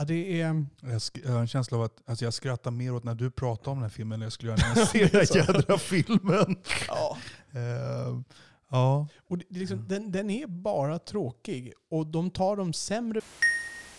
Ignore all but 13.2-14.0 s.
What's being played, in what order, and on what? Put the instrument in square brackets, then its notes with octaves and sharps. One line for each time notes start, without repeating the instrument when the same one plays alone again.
[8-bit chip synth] A#6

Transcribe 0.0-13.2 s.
det är... Jag, har en känsla av att alltså jag skrattar mer åt när du pratar om den här filmen än jag skulle göra när jag ser den här jädra filmen. Ja. Eh, ja, Och det, liksom, den, den är bara tråkig. Och de tar de sämre